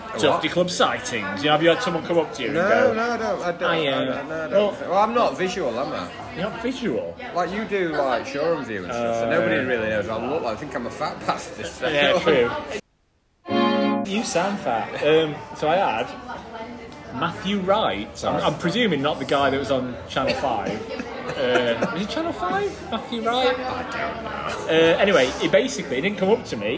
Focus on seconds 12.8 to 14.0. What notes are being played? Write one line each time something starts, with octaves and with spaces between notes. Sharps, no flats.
A#2 G#3 C#4 F4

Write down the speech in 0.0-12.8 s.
Tufty Club sightings. You know, have you had someone come up to you No, and go, no, I don't. I don't. I, I, don't, no, I don't. well- well, I'm not visual, am I? "You're not visual"? Like you do, like showroom view and stuff. so nobody really knows. I look like. I think I'm a fat bastard. Yeah, true.